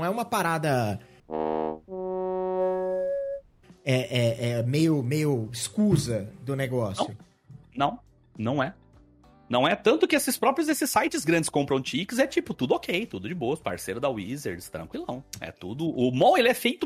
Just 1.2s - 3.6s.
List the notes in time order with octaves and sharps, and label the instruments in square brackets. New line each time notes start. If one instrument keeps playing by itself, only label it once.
[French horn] D#2
F#3
[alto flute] C#5